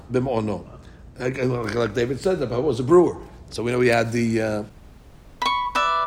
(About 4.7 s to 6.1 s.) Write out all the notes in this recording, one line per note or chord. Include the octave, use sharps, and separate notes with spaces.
B5 C#6
B4 D5 E5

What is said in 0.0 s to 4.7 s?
b'mono. Like, like, like David said, the Papa was a brewer, so we know he had the uh,